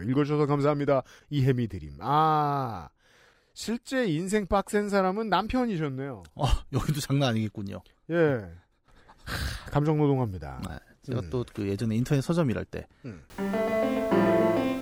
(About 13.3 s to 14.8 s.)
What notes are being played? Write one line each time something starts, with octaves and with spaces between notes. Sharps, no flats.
G3
A3
A3
C4
A3
A2 F3 G3
A3
A3
C4